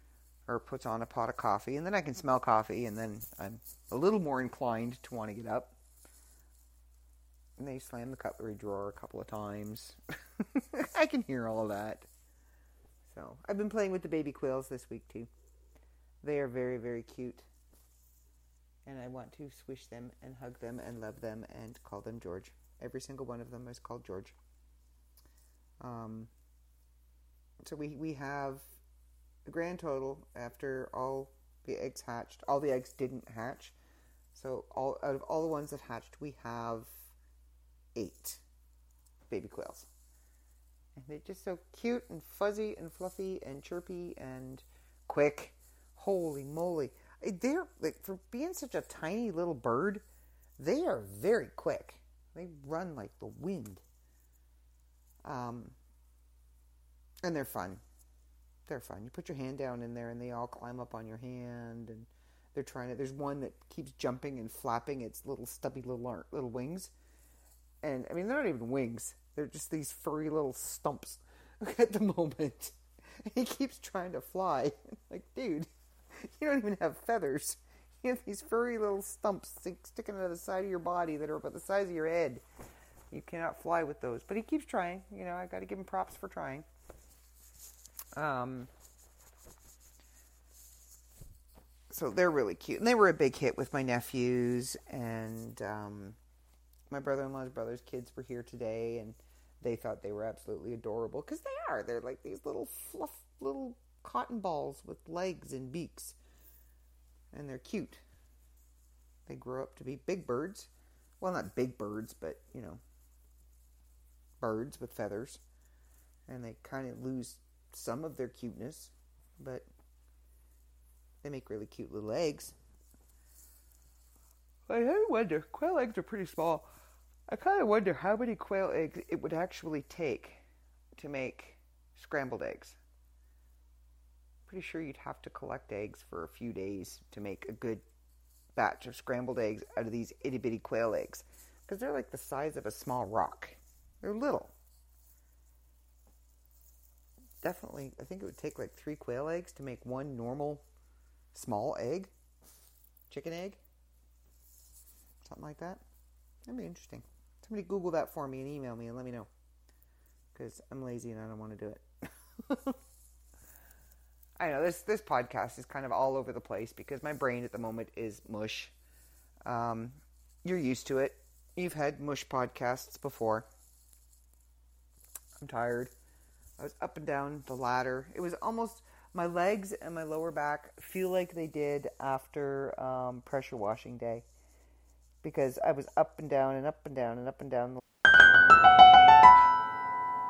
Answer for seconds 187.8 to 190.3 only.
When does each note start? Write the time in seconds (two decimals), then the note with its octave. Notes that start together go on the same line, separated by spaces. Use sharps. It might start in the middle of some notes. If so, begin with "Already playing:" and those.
188.05 G6
188.14 F#6
188.20 G6
188.34 F#6
188.50 E6
188.64 F#5
188.79 F#5
188.93 F#5
189.08 A5
189.23 B5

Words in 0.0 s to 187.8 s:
or puts on a pot of coffee, and then I can smell coffee, and then I'm a little more inclined to want to get up. And they slam the cutlery drawer a couple of times. I can hear all of that. So I've been playing with the baby quails this week too. They are very, very cute and I want to swish them and hug them and love them and call them George. Every single one of them is called George. Um, so we we have a grand total after all the eggs hatched. All the eggs didn't hatch, so all out of all the ones that hatched, we have eight baby quails, and they're just so cute and fuzzy and fluffy and chirpy and quick. Holy moly! They're like for being such a tiny little bird, they are very quick. They run like the wind. Um, and they're fun. They're fun. You put your hand down in there, and they all climb up on your hand, and they're trying to. There's one that keeps jumping and flapping its little stubby little little wings, and I mean they're not even wings. They're just these furry little stumps at the moment. he keeps trying to fly. like, dude, you don't even have feathers. You have these furry little stumps sticking out of the side of your body that are about the size of your head. You cannot fly with those. But he keeps trying. You know, I got to give him props for trying. Um, so they're really cute. And they were a big hit with my nephews. And um, my brother in law's brother's kids were here today. And they thought they were absolutely adorable. Because they are. They're like these little fluff, little cotton balls with legs and beaks. And they're cute. They grow up to be big birds. Well, not big birds, but, you know, birds with feathers. And they kind of lose some of their cuteness, but they make really cute little eggs. I kind of wonder, quail eggs are pretty small. I kind of wonder how many quail eggs it would actually take to make scrambled eggs pretty sure you'd have to collect eggs for a few days to make a good batch of scrambled eggs out of these itty bitty quail eggs because they're like the size of a small rock. They're little. Definitely, I think it would take like three quail eggs to make one normal small egg, chicken egg, something like that. That'd be interesting. Somebody Google that for me and email me and let me know because I'm lazy and I don't want to do it. I know this this podcast is kind of all over the place because my brain at the moment is mush. Um, you're used to it. You've had mush podcasts before. I'm tired. I was up and down the ladder. It was almost my legs and my lower back feel like they did after um, pressure washing day because I was up and down and up and down and up and down the